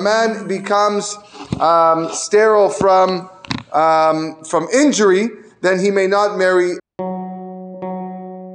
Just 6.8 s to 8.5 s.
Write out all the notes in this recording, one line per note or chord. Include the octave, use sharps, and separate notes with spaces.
F#3
F#3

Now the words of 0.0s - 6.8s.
man becomes um, sterile from um, from injury, then he may not marry